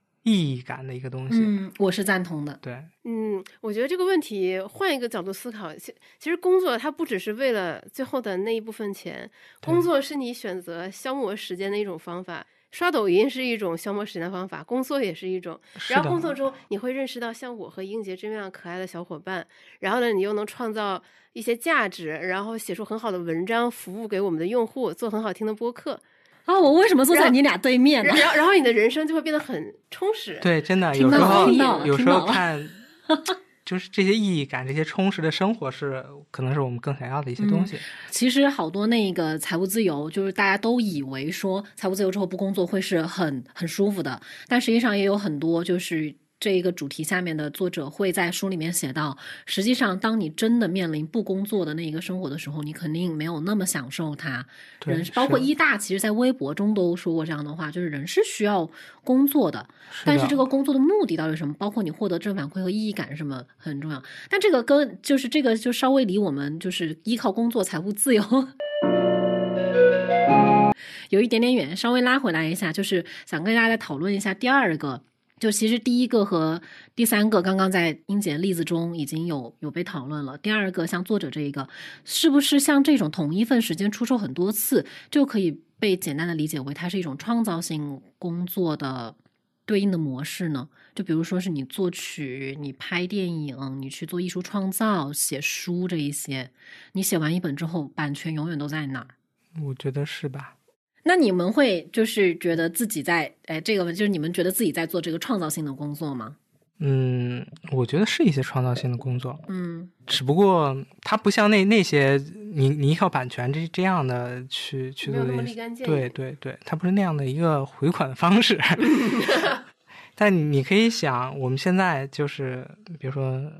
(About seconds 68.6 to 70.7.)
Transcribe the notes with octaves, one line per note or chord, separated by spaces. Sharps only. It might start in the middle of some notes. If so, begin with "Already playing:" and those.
Already playing: D5
B2 F#3 A3 F4
C#5
B4
C#5
F5
C#3 F3 G#3 G#5
G#5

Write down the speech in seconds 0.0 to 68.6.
意义感的一个东西。嗯，我是赞同的。对，嗯，我觉得这个问题换一个角度思考，其其实工作它不只是为了最后的那一部分钱，工作是你选择消磨时间的一种方法。刷抖音是一种消磨时间的方法，工作也是一种。然后工作中你会认识到像我和英杰这样可爱的小伙伴，然后呢，你又能创造一些价值，然后写出很好的文章，服务给我们的用户，做很好听的播客。啊，我为什么坐在你俩对面呢？然后，然后你的人生就会变得很充实。对，真的，有时候有时候看。就是这些意义感、这些充实的生活是，可能是我们更想要的一些东西。其实好多那个财务自由，就是大家都以为说财务自由之后不工作会是很很舒服的，但实际上也有很多就是。这一个主题下面的作者会在书里面写到，实际上，当你真的面临不工作的那一个生活的时候，你肯定没有那么享受它。人包括一大，其实在微博中都说过这样的话，就是人是需要工作的，但是这个工作的目的到底是什么？包括你获得正反馈和意义感什么很重要。但这个跟就是这个就稍微离我们就是依靠工作财务自由